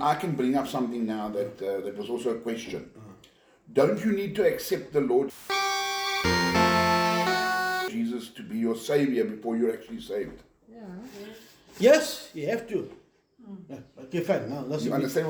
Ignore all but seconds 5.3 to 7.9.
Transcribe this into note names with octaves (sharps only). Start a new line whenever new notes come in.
G4 C#6 D6
F2 A#4 C7
F3 A3 A4
F#4